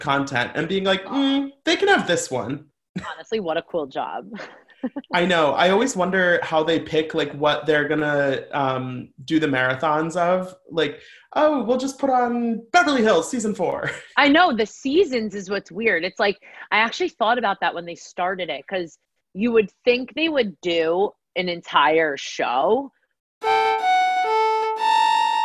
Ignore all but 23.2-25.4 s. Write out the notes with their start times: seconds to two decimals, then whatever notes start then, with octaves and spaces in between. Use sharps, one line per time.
23.43 A4 G5
23.81 F#5
24.24 A4
24.78 A5 A#5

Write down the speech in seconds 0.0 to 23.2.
content and being like, mm, they can have this one. Honestly, what a cool job. I know. I always wonder how they pick like what they're gonna um, do the marathons of. Like, oh, we'll just put on Beverly Hills season four. I know the seasons is what's weird. It's like I actually thought about that when they started it because you would think they would do an entire show,